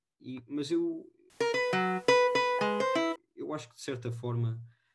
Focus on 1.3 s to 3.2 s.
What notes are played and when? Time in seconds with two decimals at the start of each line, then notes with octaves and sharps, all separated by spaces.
1.40 A#4
1.54 B4
1.73 F#3
2.08 B4
2.35 B4
2.61 G#3
2.80 C5
2.95 E4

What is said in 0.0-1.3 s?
e, mas eu,